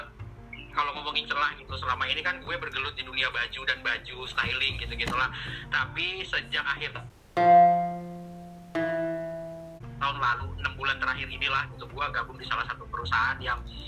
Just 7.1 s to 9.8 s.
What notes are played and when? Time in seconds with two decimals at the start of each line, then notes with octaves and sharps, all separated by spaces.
7.37 F3
8.75 E3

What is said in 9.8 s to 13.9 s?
tahun lalu, enam bulan terakhir inilah, gitu gue gabung di salah satu perusahaan yang